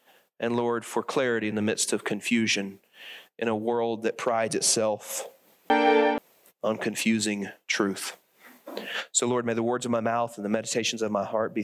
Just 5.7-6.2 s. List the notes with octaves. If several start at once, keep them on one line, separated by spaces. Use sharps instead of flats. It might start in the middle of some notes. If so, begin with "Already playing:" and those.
Already playing: A#3 D4 A4 G5